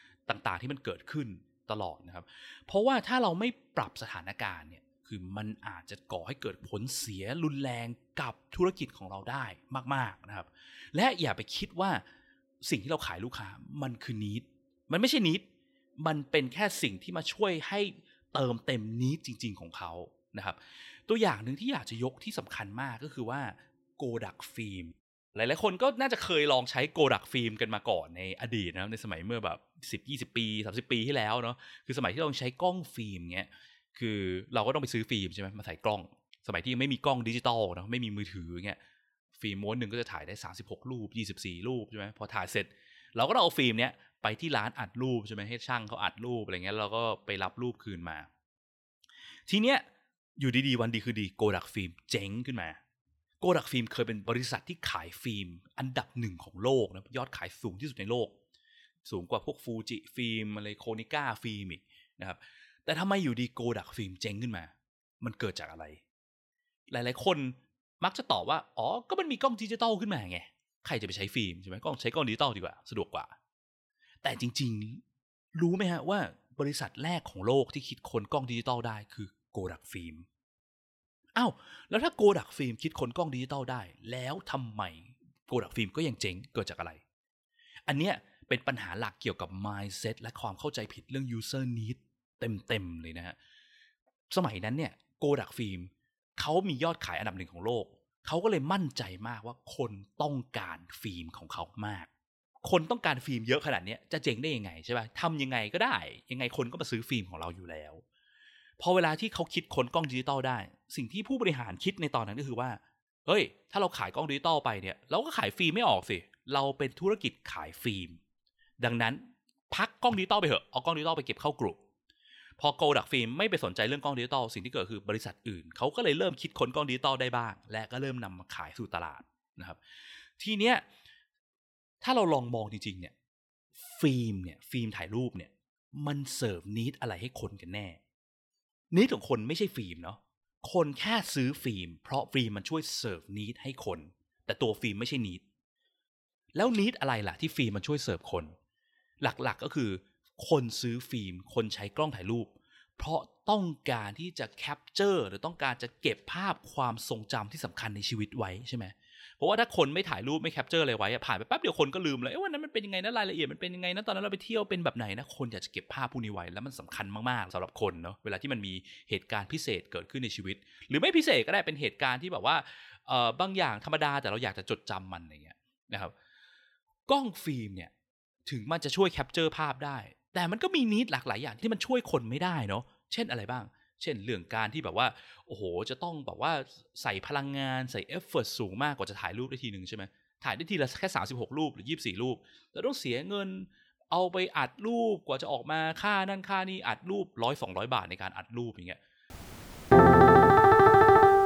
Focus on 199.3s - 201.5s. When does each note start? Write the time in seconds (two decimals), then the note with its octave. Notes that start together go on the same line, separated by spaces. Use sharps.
199.91 E2 C3 F3 G4
199.99 A4
200.06 G4
200.13 A4
200.21 G4
200.28 A4
200.35 G4
200.43 A4
200.50 G4
200.57 A4
200.64 G4
200.72 A4
200.79 G4
200.86 A4
200.94 G4
201.01 A4
201.08 G4
201.15 A4
201.23 G4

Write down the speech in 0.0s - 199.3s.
ต่างๆ ที่มันเกิดขึ้นตลอดนะครับเพราะว่าถ้าเราไม่ปรับสถานการณ์เนี่ยคือมันอาจจะก่อให้เกิดผลเสียรุนแรงกับธุรกิจของเราได้มาก ๆนะครับและอย่าไปคิดว่าสิ่งที่เราขายลูกค้ามันคือนิดมันไม่ใช่นิดมันเป็นแค่สิ่งที่มาช่วยให้เติมเต็มนิดจริง ๆ ของเขานะครับตัวอย่างหนึ่งที่อยากจะยกที่สำคัญมากก็คือว่าโกดักฟิล์มหลาย ๆ คนก็น่าจะเคยลองใช้โกดักฟิล์มกันมาก่อนในอดีตนะครับในสมัยเมื่อแบบสิบยี่สิบปีสามสิบปีที่แล้วเนาะคือสมัยที่เราใช้กล้องฟิล์มเงี้ยคือเราก็ต้องไปซื้อฟิล์มใช่ไหมมาใส่กล้องสมัยที่ยังไม่มีกล้องดิจิตอลเนาะไม่มีมือถือเงี้ยฟิล์มม้วนหนึ่งก็จะถ่ายได้สามสิบหกรูปยี่สิบสี่รูปใช่ไหมพอถ่ายเสร็จเราก็ต้องเอาฟิล์มเนี้ยไปที่ร้านอัดรูปใช่ไหมให้ช่างเขาอัดรูปอะไรเงี้ยเราก็ไปรับรูปคืนมาทีเนี้ยอยู่ดีๆวันดีคืนดีโกดักฟิล์มเจ๊งขึ้นมาโกดักฟิล์มเคยเป็นบริษัทที่ขายฟิล์มอันดับหนึ่งของโลกนะยอดขายสูงที่สุดในโลกสูงกว่าพวกฟูจิฟิล์มอะไรโคนิก้าฟิล์มอีกนะครับแต่ทำไมอยู่ดีโกดักฟิล์มเจ๊งขึ้นมามันเกิดจากอะไรหลายๆ คนมักจะตอบว่า อ๋อ ก็มันมีกล้องดิจิตอลขึ้นมาไงใครจะไปใช้ฟิล์มใช่ไหมกล้องใช้กล้องดิจิตอลดีกว่า สะดวกกว่าแต่จริงๆ รู้ไหมฮะว่าบริษัทแรกของโลกที่คิดค้นกล้องดิจิตอลได้คือ โกดักฟิล์มอ้าวแล้วถ้าโกดักฟิล์มคิดค้นกล้องดิจิตอลได้แล้วทำไมโกดักฟิล์มก็ยังเจ๊งเกิดจากอะไรอันเนี้ย เป็นปัญหาหลักเกี่ยวกับ mindset และความเข้าใจผิดเรื่อง user need เต็มๆเลยนะฮะสมัยนั้นเนี่ยโกดักฟิล์มเขามียอดขายอันดับหนึ่งของโลกเขาก็เลยมั่นใจมากว่าคนต้องการฟิล์มของเขามากคนต้องการฟิล์มเยอะขนาดนี้จะเจ๊งได้ยังไงใช่ป่ะทำยังไงก็ได้ยังไงคนก็มาซื้อฟิล์มของเราอยู่แล้วพอเวลาที่เขาคิดค้นกล้องดิจิตอลได้สิ่งที่ผู้บริหารคิดในตอนนั้นก็คือว่าเฮ้ย ถ้าเราขายกล้องดิจิตอลไปเนี่ย เราก็ขายฟิล์มไม่ออกสิเราเป็นธุรกิจขายฟิล์มดังนั้นพักกล้องดิจิตอลไปเถอะ เอากล้องดิจิตอลไปเก็บเข้ากลุ่มพอโกดักฟิล์มไม่ไปสนใจเรื่องกล้องดิจิตอลสิ่งที่เกิดคือบริษัทอื่น เขาก็เลยเริ่มคิดค้นกล้องดิจิตอลได้บ้าง และก็เริ่มนำมาขายสู่ตลาดนะครับทีเนี้ยถ้าเราลองมองจริงๆเนี่ยฟิล์มเนี่ยฟิล์มถ่ายรูปเนี่ย มัน serve need อะไรให้คนกันแน่ need ของคนไม่ใช่ฟิล์มเนาะ คนแค่ซื้อฟิล์ม เพราะฟิล์มมันช่วย serve need ให้คน แต่ตัวฟิล์มไม่ใช่ need แล้ว need อะไรล่ะที่ฟิล์มมันช่วยเสิร์ฟคน หลักๆกก็คือคนซื้อฟิล์ม คนใช้กล้องถ่ายรูป เพราะต้องการที่จะ capture หรือต้องการจะเก็บภาพความทรงจำที่สำคัญในชีวิตไว้ใช่ไหม เพราะว่าถ้าคนไม่ถ่ายรูปไม่ capture อะไรไว้ผ่านไปแป๊บเดียวคนก็ลืมเลยว่าวันนั้นมันเป็นยังไงนะรายละเอียดมันเป็นยังไงนะตอนนั้นเราไปเที่ยวเป็นแบบไหนนะคนอยากจะเก็บภาพพวกนี้ไว้แล้วมันสำคัญมากๆสำหรับคนเนาะเวลาที่มันมี เหตุการณ์พิเศษเกิดขึ้นในชีวิตหรือไม่พิเศษก็ได้เป็นเหตุการณ์ที่แบบว่าเออบางอย่างธรรมดาแต่เราอยากจะจดจำมันอะไรเงี้ยนะครับกล้องฟิล์มเนี่ย ถึงมันจะช่วย capture ภาพได้ แต่มันก็มี need หลากหลายอย่างที่มันช่วยคนไม่ได้เนาะ เช่นอะไรบ้างเช่นเรื่องการที่แบบว่าโอ้โห จะต้องแบบว่า ใส่พลังงานใส่ effort สูงมากกว่าจะถ่ายรูปได้ทีหนึ่งใช่ไหม ถ่ายได้ทีละแค่สามสิบหกรูปหรือยี่สิบสี่รูปแล้วต้องเสียเงินเอาไปอัดรูปกว่าจะออกมาค่านั่นค่านี่อัดรูปร้อยสองร้อยบาทในการอัดรูปอย่างเงี้ย